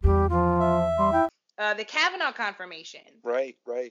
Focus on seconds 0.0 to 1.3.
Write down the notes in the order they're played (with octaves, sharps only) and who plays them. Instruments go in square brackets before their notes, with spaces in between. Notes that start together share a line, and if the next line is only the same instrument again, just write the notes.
[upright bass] E2 [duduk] G3 [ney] G4
[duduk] F3 [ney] F4
[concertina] E5
[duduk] G3 [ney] C6
[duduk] E4 [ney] G5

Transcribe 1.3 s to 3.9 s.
uh, the Kavanaugh confirmation. Right, right.